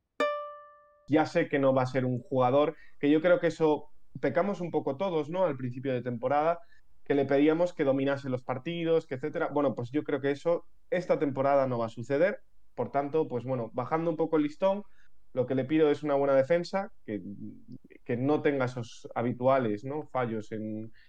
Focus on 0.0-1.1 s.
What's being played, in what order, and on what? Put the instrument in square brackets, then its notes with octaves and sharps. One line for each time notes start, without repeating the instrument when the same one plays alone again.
[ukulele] D5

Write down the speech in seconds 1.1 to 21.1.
Ya sé que no va a ser un jugador, que yo creo que eso pecamos un poco todos, ¿no? Al principio de temporada, que le pedíamos que dominase los partidos, que etcétera. Bueno, pues yo creo que eso esta temporada no va a suceder. Por tanto, pues bueno, bajando un poco el listón, lo que le pido es una buena defensa, que, que no tenga esos habituales ¿no? fallos en,